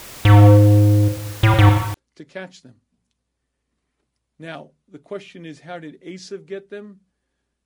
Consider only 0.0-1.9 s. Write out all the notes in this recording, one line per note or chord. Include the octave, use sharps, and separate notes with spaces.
G#2
A2
G#2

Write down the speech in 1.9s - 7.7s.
to catch them. Now, the question is, how did Esav get them?